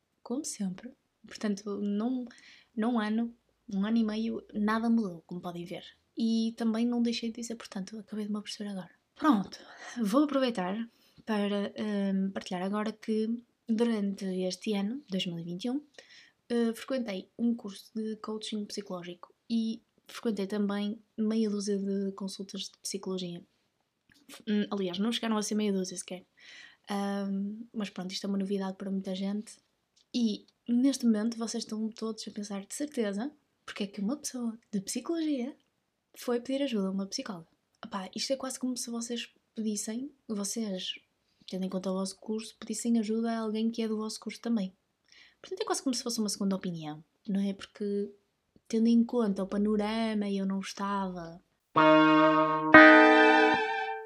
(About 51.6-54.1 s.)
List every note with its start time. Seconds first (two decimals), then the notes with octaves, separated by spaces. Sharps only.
51.76 D#3 D#4
52.74 B3 D#4 A4 G5 A5